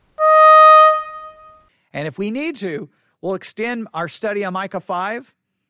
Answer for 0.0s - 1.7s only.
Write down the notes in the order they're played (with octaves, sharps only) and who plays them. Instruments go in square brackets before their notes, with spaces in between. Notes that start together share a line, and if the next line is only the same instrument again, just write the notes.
[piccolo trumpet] D#5